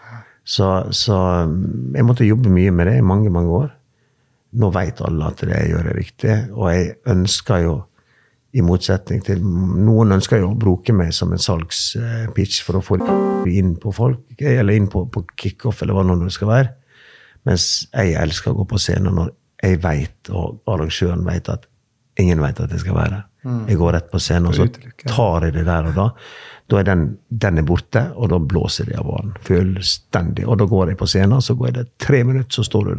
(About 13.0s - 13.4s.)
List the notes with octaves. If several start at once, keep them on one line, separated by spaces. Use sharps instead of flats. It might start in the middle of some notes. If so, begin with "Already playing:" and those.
Already playing: A#3 C4
G3 G4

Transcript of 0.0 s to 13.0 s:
Så, så mm, jeg måtte jobbe mye med det i mange, mange år. Nå vet alle at det jeg gjør, er riktig, og jeg ønsker jo i motsetning til Noen ønsker jo å bruke meg som en salgspitch for å få